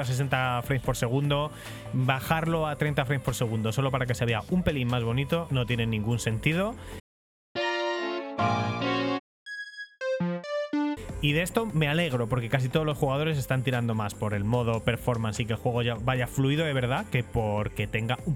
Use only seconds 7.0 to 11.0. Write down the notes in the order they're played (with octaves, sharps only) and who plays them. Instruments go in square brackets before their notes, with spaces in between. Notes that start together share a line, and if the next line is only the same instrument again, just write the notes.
[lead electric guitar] F4 [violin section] D5 A#5 A#6
[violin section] A3 C#4
[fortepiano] A#1 F5 C6 [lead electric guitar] G#2 [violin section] G5 G#5 D6
[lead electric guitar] C#4 [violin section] F#4 C5 C#5
[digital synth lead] G#6
C5
F3
D5
D4